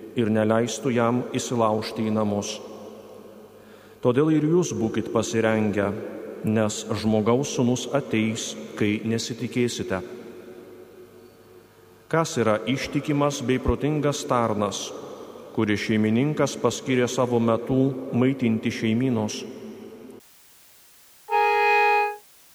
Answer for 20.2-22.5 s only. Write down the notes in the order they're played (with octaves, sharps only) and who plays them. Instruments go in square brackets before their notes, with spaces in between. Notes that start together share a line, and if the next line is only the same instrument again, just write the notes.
[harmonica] G#4 A#4 G#5